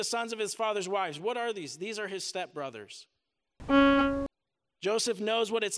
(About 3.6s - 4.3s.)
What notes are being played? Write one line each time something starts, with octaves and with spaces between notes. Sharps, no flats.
C#4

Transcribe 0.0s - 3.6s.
the sons of his father's wives. What are these? These are his stepbrothers.